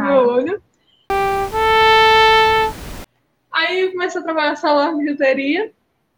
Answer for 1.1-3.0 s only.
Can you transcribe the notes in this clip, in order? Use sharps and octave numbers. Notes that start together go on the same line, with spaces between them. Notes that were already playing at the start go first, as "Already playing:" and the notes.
Already playing: G4
A4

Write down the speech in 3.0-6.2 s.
Aí eu comecei a trabalhar na loja de bijuteria.